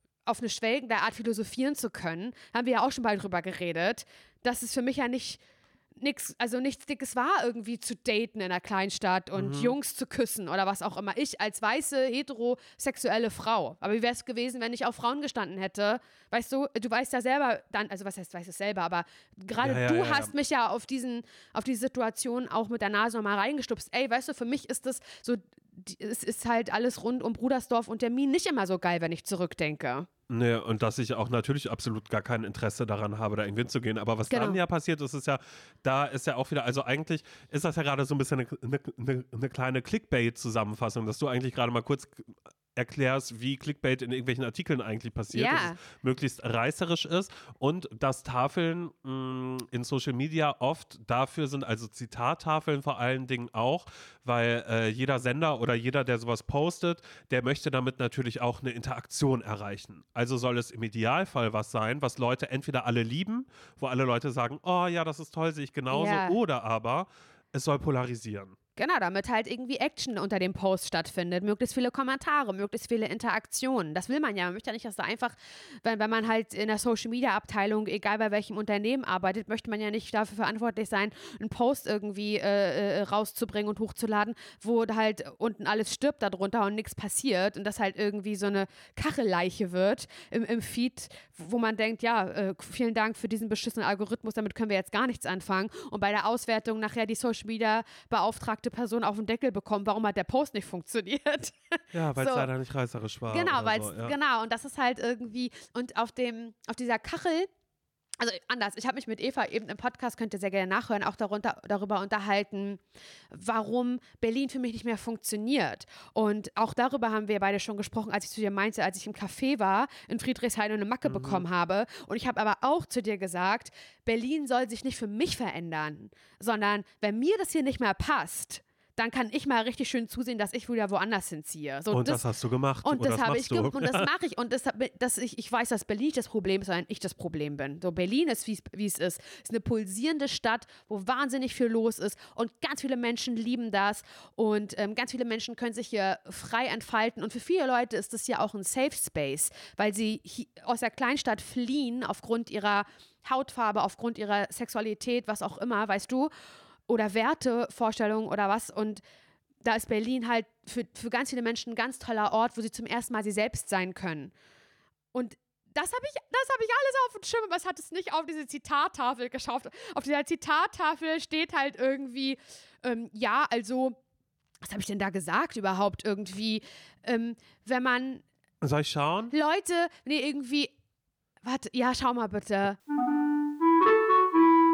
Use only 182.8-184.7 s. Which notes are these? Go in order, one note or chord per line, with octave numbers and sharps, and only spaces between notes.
D4
B3
D4
E4
F#4
A4
F#4
E4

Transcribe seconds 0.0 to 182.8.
auf eine schwelgende Art philosophieren zu können. Haben wir ja auch schon bald drüber geredet. Das ist für mich ja nicht nix, also nichts Dickes war, irgendwie zu daten in einer Kleinstadt und Mhm. Jungs zu küssen oder was auch immer. Ich als weiße, heterosexuelle Frau. Aber wie wäre es gewesen, wenn ich auf Frauen gestanden hätte? Weißt du, du weißt ja selber dann, also was heißt, weißt du selber, aber gerade Ja, ja, du ja, hast mich ja auf diesen, auf die Situation auch mit der Nase nochmal reingestupst. Ey, weißt du, für mich ist das so, es ist halt alles rund um Brudersdorf und der Mien nicht immer so geil, wenn ich zurückdenke. Nee, und dass ich auch natürlich absolut gar kein Interesse daran habe, da irgendwie hinzugehen. Aber was Genau. dann ja passiert ist, ist ja, da ist ja auch wieder, also eigentlich ist das ja gerade so ein bisschen eine, eine, eine kleine Clickbait-Zusammenfassung, dass du eigentlich gerade mal kurz erklärst, wie Clickbait in irgendwelchen Artikeln eigentlich passiert, Ja. dass es möglichst reißerisch ist und dass Tafeln mh, in Social Media oft dafür sind, also Zitattafeln vor allen Dingen auch, weil äh, jeder Sender oder jeder, der sowas postet, der möchte damit natürlich auch eine Interaktion erreichen. Also soll es im Idealfall was sein, was Leute entweder alle lieben, wo alle Leute sagen, oh ja, das ist toll, sehe ich genauso, Ja. oder aber es soll polarisieren. Genau, damit halt irgendwie Action unter dem Post stattfindet, möglichst viele Kommentare, möglichst viele Interaktionen. Das will man ja. Man möchte ja nicht, dass da einfach, wenn, wenn man halt in der Social Media Abteilung, egal bei welchem Unternehmen arbeitet, möchte man ja nicht dafür verantwortlich sein, einen Post irgendwie äh, äh, rauszubringen und hochzuladen, wo halt unten alles stirbt darunter und nichts passiert und das halt irgendwie so eine Kachelleiche wird im, im Feed, wo man denkt, ja, äh, vielen Dank für diesen beschissenen Algorithmus, damit können wir jetzt gar nichts anfangen. Und bei der Auswertung nachher die Social Media beauftragte Person auf den Deckel bekommen, warum hat der Post nicht funktioniert? Ja, weil es So. leider nicht reißerisch war. genau, weil so, ja. genau, und das ist halt irgendwie, und auf dem, auf dieser Kachel, also anders, ich habe mich mit Eva eben im Podcast, könnt ihr sehr gerne nachhören, auch darunter, darüber unterhalten, warum Berlin für mich nicht mehr funktioniert. Und auch darüber haben wir beide schon gesprochen, als ich zu dir meinte, als ich im Café war in Friedrichshain und eine Macke bekommen habe. Und ich habe aber auch zu dir gesagt, Berlin soll sich nicht für mich verändern, sondern wenn mir das hier nicht mehr passt, dann kann ich mal richtig schön zusehen, dass ich wieder woanders hinziehe. So, Und das, hast du gemacht. und oder das habe machst ich gemacht und das mache ich und das, das ich, ich weiß, dass Berlin nicht das Problem ist, sondern ich das Problem bin. So Berlin ist wie es- ist. Es ist eine pulsierende Stadt, wo wahnsinnig viel los ist und ganz viele Menschen lieben das und ähm, ganz viele Menschen können sich hier frei entfalten und für viele Leute ist das hier auch ein Safe Space, weil sie aus der Kleinstadt fliehen aufgrund ihrer Hautfarbe, aufgrund ihrer Sexualität, was auch immer, weißt du, oder Wertevorstellungen oder was und da ist Berlin halt für, für ganz viele Menschen ein ganz toller Ort, wo sie zum ersten Mal sie selbst sein können. Und das habe ich, das habe ich alles auf dem Schirm, aber es hat es nicht auf diese Zitattafel geschafft. Auf dieser Zitattafel steht halt irgendwie, ähm, ja, also, was habe ich denn da gesagt überhaupt irgendwie? Ähm, wenn man Soll ich schauen? Leute, nee, irgendwie, warte, ja, schau mal bitte.